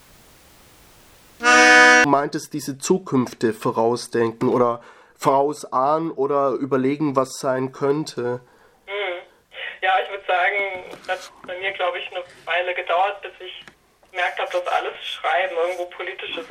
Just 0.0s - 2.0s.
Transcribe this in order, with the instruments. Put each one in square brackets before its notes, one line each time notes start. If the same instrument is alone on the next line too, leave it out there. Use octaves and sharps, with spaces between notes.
[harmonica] B3 D#4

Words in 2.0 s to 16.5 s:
meintest diese Zukünfte vorausdenken oder vorausahnen oder überlegen was sein könnte hm. ja ich würde sagen das hat bei mir glaube ich eine Weile gedauert bis ich gemerkt habe, dass alles Schreiben irgendwo politisch ist.